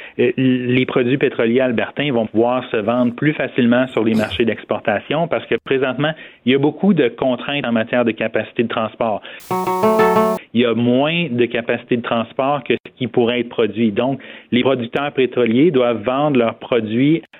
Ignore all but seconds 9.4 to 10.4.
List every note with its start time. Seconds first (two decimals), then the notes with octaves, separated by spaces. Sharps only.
9.51 F#3
9.67 F#3
9.83 A3
9.99 F#3 A4
10.16 A3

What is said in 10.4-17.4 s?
Il y a moins de capacité de transport que ce qui pourrait être produit. Donc, les producteurs pétroliers doivent vendre leurs produits